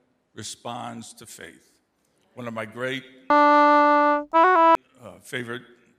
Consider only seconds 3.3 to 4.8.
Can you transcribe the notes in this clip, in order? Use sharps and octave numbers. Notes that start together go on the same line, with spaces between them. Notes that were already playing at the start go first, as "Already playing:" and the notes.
Already playing: D4
E4
F#4
E4